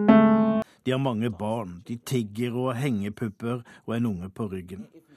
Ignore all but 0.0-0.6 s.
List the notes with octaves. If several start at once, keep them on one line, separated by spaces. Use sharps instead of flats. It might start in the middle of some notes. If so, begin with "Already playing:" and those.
Already playing: G#3
A3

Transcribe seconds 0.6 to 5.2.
De har mange barn, de tigger og har hengepupper og en unge på ryggen.